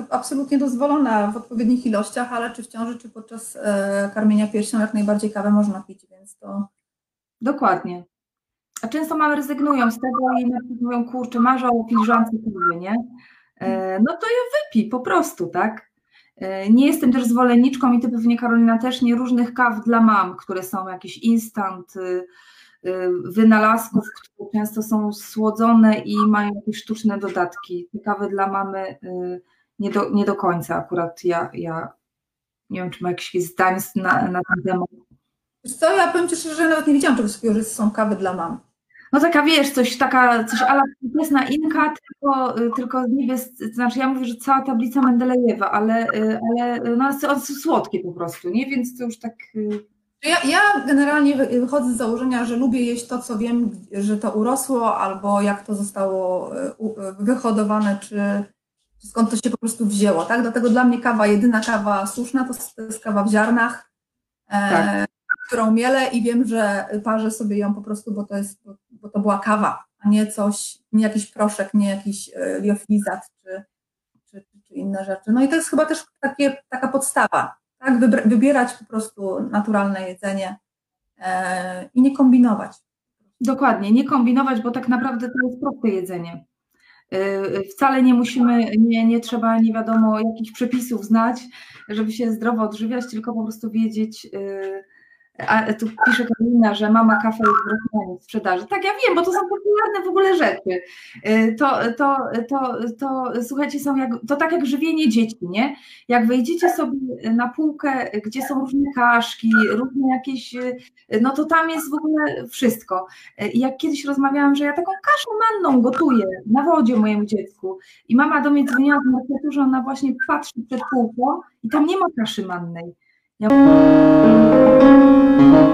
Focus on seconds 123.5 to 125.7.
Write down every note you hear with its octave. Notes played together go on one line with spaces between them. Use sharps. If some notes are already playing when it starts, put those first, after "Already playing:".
Already playing: C#4
D#3
A3
A3
C4
C4
C#4
C#3
D#3